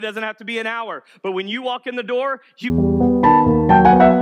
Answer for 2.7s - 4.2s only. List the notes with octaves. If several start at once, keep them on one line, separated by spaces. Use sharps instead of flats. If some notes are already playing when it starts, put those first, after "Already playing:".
Already playing: E2
G3
B3
D#3 A5 B5
D#2
F#3 G5 A5
F#5 G#5
B3
E5 F#5